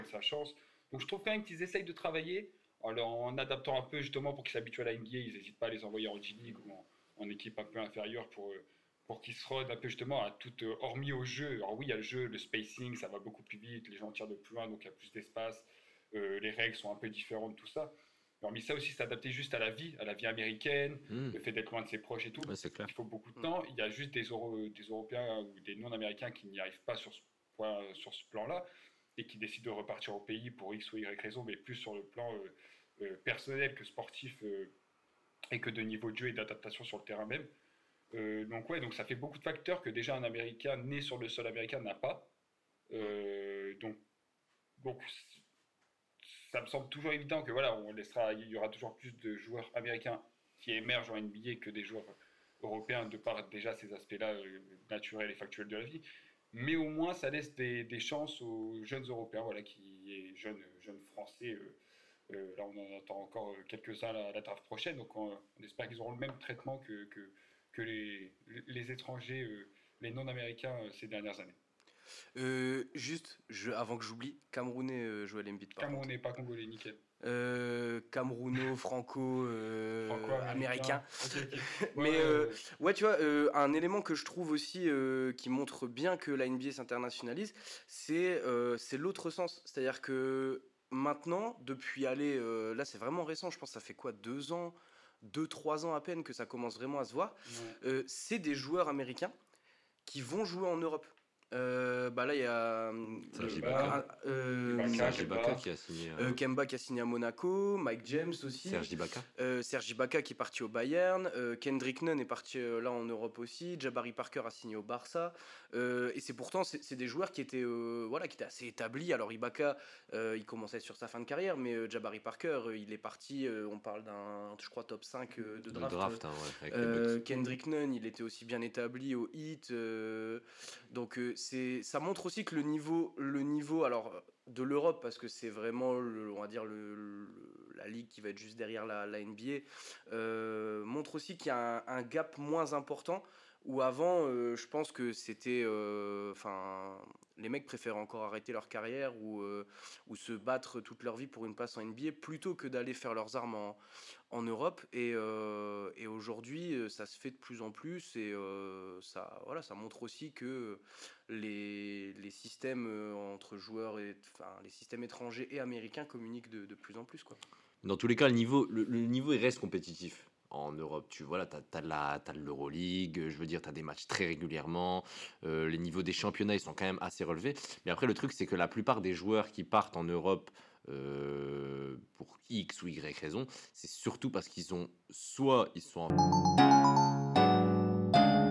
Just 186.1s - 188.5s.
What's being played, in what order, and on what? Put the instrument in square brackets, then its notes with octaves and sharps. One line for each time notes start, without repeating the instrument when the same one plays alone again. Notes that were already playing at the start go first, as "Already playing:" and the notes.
Already playing: [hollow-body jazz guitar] F#2 D3 F3
[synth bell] G#5
A5
G#5
[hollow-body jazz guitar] C#3 G#3 C#4 F4 [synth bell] F#5
[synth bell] G#5
B5
A5
[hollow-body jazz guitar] G#2 F#3 B3 D4 [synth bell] F#5
[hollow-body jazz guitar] D2 C#3 G#3 D4 [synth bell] F5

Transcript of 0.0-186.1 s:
sa chance. Donc je trouve quand même qu'ils essayent de travailler en, adaptant un peu justement pour qu'ils s'habituent à la NBA, ils n'hésitent pas à les envoyer en G-League ou en, équipe un peu inférieure pour, euh, pour qu'ils se rodent un peu justement à tout, euh, hormis au jeu. Alors oui, il y a le jeu, le spacing, ça va beaucoup plus vite, les gens tirent de plus loin, donc il y a plus d'espace, euh, les règles sont un peu différentes, tout ça. Mais ça aussi, s'adapter juste à la vie, à la vie américaine, hmm. le fait d'être loin de ses proches et tout. clair. Il faut beaucoup de hmm. temps. Il y a juste des, des Européens ou des non-Américains qui n'y arrivent pas sur ce, sur ce plan-là et qui décident de repartir au pays pour X ou Y raison, mais plus sur le plan euh, euh, personnel que sportif euh, et que de niveau de jeu et d'adaptation sur le terrain même. donc ouais, donc ça fait beaucoup de facteurs que déjà un Américain né sur le sol américain n'a pas. donc, donc ça me semble toujours évident que voilà, on laissera, il y aura toujours plus de joueurs américains qui émergent en NBA que des joueurs européens de par déjà ces aspects-là naturels et factuels de la vie mais au moins ça laisse des, chances aux jeunes Européens, voilà, qui est jeunes, jeunes Français. Euh, euh, là, on en attend encore quelques-uns à la, la draft prochaine, donc on, espère qu'ils auront le même traitement que, que, que les, les, étrangers, euh, les non-américains ces dernières années. juste, je, avant que j'oublie, Camerounais, Joël Embiid. Camerounais, pas congolais, nickel. Euh, Camerouno, franco, américain. Mais euh, ouais, tu vois, euh, un élément que je trouve aussi qui montre bien que la NBA s'internationalise, c'est c'est l'autre sens. C'est-à-dire que maintenant, depuis aller, là c'est vraiment récent, je pense que ça fait quoi, deux ans, deux, trois ans à peine que ça commence vraiment à se voir, c'est des joueurs américains qui vont jouer en Europe. Euh, bah là, il y a Sergi Baka. Euh, qui a signé. Euh, Kemba qui a signé à Monaco, Mike James aussi. Sergi Baka. Sergi Baka qui est parti au Bayern. Kendrick Nunn est parti là en Europe aussi. Jabari Parker a signé au Barça. et c'est pourtant c'est des joueurs qui étaient voilà qui étaient assez établis. Alors Ibaka, il commençait sur sa fin de carrière, mais Jabari Parker, il est parti. on parle d'un je crois top 5 de draft. draft hein, Kendrick Nunn, il était aussi bien établi au hit. donc ça montre aussi que le niveau le niveau alors de l'Europe parce que c'est vraiment on va dire la ligue qui va être juste derrière la, la NBA euh, montre aussi qu'il y a un, gap moins important où avant euh, je pense que c'était euh, enfin les mecs préfèrent encore arrêter leur carrière ou, ou se battre toute leur vie pour une place en NBA plutôt que d'aller faire leurs armes en, Europe. Et, aujourd'hui, ça se fait de plus en plus. Et ça, voilà, ça montre aussi que les, systèmes euh, entre joueurs, et, enfin, les systèmes étrangers et américains communiquent de, plus en plus. Quoi. Dans tous les cas, le niveau, le, niveau il reste compétitif en Europe. Tu vois, là, tu as, l'Euroleague, je veux dire, tu as des matchs très régulièrement. Euh, les niveaux des championnats, ils sont quand même assez relevés. Mais après, le truc, c'est que la plupart des joueurs qui partent en Europe euh, pour X ou Y raison, c'est surtout parce qu'ils ont soit ils sont en